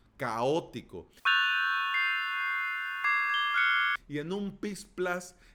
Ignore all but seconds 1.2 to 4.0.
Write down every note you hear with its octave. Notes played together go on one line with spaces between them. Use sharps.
C#6 E6 F#6 G6 A6 F7
C7
D6 G#6 C7
G#6 G7
F6 F#6 C#7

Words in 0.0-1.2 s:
caótico.